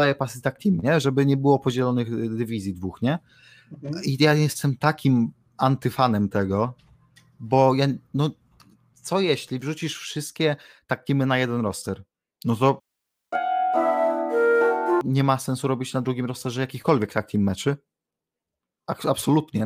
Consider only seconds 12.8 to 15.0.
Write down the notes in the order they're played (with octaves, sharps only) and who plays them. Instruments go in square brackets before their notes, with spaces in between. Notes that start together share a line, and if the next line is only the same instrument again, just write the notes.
[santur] F5 F#5 G#5
[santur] B3 D4 E4 [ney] E5
[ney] A#4
[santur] F#4 G5 A5
[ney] F4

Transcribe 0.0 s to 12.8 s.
daje pasy tak team, nie? Żeby nie było podzielonych dywizji dwóch, nie? Mhm. I ja jestem takim antyfanem tego, bo ja, no, co jeśli wrzucisz wszystkie takimy na jeden roster? No to